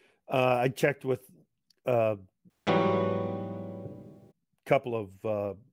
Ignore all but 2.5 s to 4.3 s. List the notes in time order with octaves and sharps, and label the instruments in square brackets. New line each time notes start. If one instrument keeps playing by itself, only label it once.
[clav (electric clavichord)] G#2 E3 F#3 G3 B3 F#4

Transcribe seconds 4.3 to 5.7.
couple of uh,